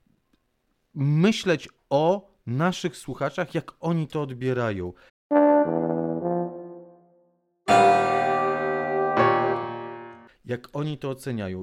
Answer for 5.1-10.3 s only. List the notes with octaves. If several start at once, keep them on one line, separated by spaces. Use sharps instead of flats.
D4
E2
F3
A#1 D#2 G3 B3 G4 F5
A#2 C#5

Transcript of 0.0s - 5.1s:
myśleć o naszych słuchaczach, jak oni to odbierają,